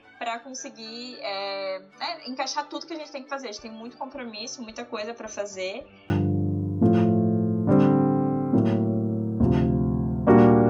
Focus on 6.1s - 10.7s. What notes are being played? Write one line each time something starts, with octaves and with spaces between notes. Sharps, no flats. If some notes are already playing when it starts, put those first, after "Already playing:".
Already playing: G2 D3 F3
A2 F3 A3
D3 G3 C4
A2 F#3 A#3
D2 C3 F3
A#2 G3 A#3 D4 F#4